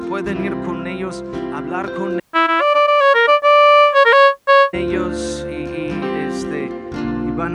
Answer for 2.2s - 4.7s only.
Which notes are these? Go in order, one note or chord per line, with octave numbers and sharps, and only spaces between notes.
E4
E4
D5
D5
D5
C#5
A#4
D5
D5
C#5
A#4
C#5
C#5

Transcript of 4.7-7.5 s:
ellos y, este, van